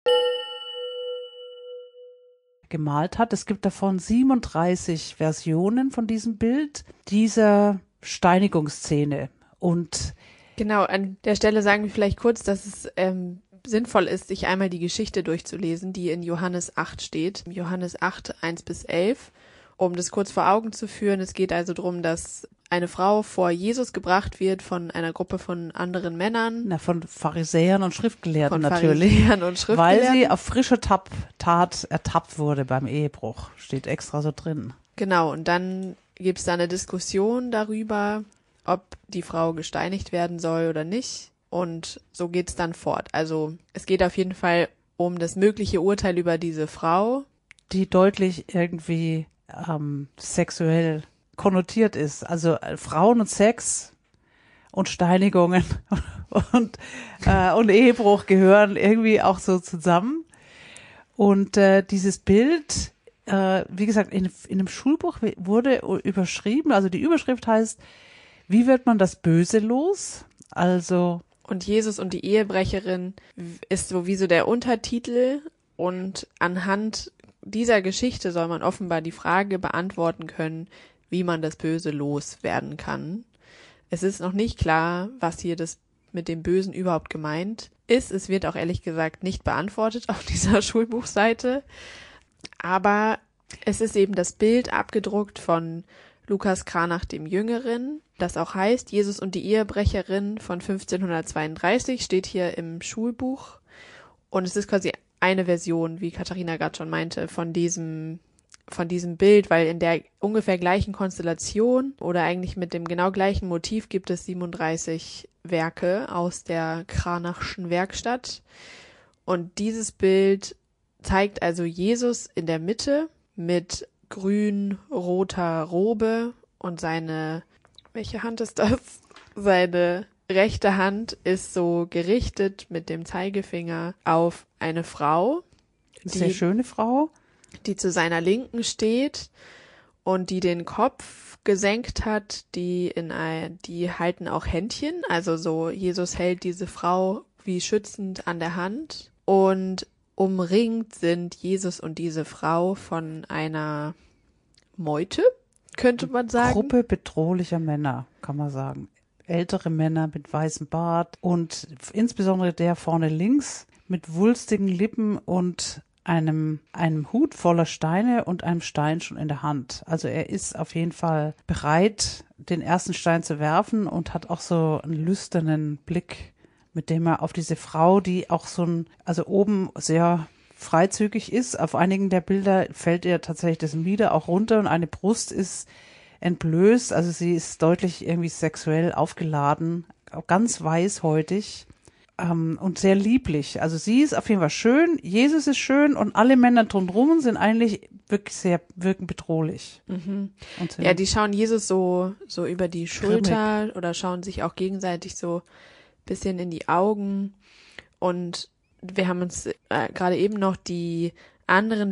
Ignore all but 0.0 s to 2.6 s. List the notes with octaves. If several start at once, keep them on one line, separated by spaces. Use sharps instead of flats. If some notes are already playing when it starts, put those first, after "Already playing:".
B4 F#7